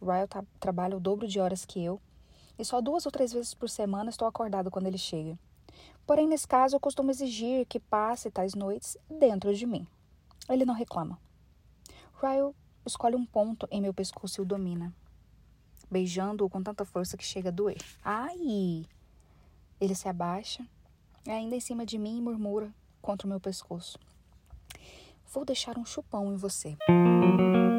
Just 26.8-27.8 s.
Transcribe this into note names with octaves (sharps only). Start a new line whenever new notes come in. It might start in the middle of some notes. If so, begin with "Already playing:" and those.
Already playing: D#5
F3
A#3
F#3
F#3
A#3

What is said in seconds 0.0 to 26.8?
Ryle tra trabalha o dobro de horas que eu e só duas ou três vezes por semana estou acordado quando ele chega. Porém, nesse caso, eu costumo exigir que passe tais noites dentro de mim. Ele não reclama. Ryle escolhe um ponto em meu pescoço e o domina, beijando-o com tanta força que chega a doer. Ai! Ele se abaixa, ainda em cima de mim, e murmura contra o meu pescoço. Vou deixar um chupão em você,